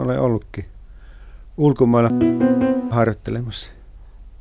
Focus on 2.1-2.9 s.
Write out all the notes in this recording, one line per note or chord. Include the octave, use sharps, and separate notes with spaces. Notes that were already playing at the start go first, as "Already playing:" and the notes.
Already playing: B2 B3
E4
B3 C4
C4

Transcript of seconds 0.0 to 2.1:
olen ollutkin ulkomailla